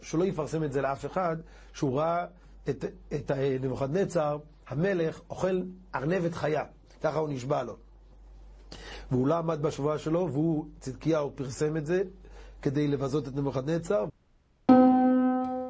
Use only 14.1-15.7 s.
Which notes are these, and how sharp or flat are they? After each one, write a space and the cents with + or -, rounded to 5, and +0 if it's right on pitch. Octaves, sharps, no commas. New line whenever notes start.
C4 -45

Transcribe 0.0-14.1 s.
שלא יפרסם את זה לאף אחד, שהוא ראה את, את נבוכדנצר, המלך, אוכל ארנבת חיה. ככה הוא נשבע לו. והוא לא עמד בשבועה שלו, והוא, צדקיהו, פרסם את זה כדי לבזות את נבוכדנצר,